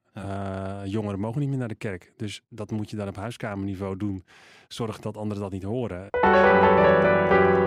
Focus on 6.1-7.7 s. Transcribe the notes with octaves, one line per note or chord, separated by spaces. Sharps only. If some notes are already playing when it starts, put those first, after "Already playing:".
B4
G3 F#4 A4
C#5
G4 B4
F#2
A4 C#5
E3 D5
A4 C#5
F#2 B4 D5
F#2 G4 B4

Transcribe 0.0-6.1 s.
Eh, jongeren mogen niet meer naar de kerk. Dus dat moet je dan op huiskamerniveau doen. Zorg dat anderen dat niet horen.